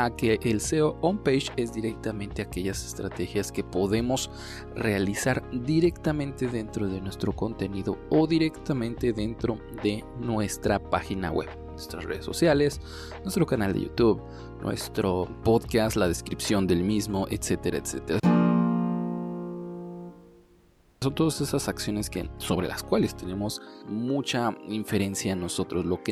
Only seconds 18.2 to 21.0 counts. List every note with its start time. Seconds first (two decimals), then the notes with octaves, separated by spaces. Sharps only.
18.23 F3 A#3 D4 F4 G#4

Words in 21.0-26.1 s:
Son todas esas acciones que, sobre las cuales tenemos mucha inferencia en nosotros, lo que